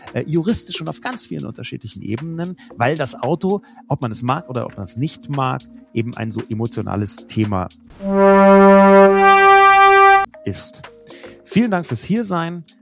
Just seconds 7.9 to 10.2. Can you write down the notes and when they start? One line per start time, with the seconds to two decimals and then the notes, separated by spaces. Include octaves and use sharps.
8.02 G3
9.07 G4